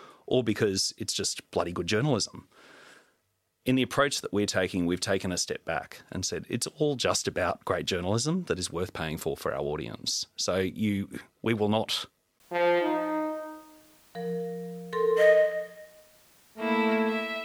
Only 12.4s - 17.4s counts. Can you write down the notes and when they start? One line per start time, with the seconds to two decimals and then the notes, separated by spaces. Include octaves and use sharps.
12.51 F3
12.82 D#4
14.15 F3 A#4
14.93 A4 A#4 C6
15.18 D#5
16.58 A3 A#3 E4
17.07 E5